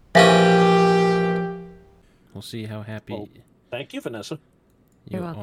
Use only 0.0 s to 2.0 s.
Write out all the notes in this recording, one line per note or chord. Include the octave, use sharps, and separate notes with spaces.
A#1 E3 F3 C#4 G4 E5 F5 G#5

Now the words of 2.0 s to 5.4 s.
we'll see how happy Well, Thank you, Vanessa. you You're welcome.